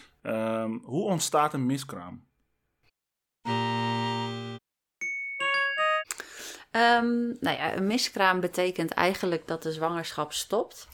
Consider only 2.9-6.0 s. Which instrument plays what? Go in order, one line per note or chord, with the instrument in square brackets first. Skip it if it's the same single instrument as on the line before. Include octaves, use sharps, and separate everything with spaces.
[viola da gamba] A#2 G4 [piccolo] A#5
[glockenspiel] C#7
[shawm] C#5 [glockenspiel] F7
[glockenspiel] G#6
[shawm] D#5 [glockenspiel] F7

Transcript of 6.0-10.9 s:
Ehm, nou ja, een miskraam betekent eigenlijk dat de zwangerschap stopt.